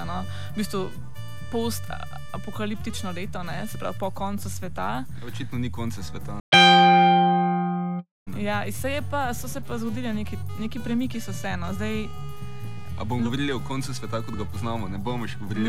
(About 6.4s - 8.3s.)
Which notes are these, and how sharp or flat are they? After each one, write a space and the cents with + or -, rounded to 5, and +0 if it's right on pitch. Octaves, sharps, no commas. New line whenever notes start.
F3 +20 G5 +10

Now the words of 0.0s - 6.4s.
No. V bistvu, post-apokaliptično leto, ne, se pravi po koncu sveta. Očitno ni konca sveta.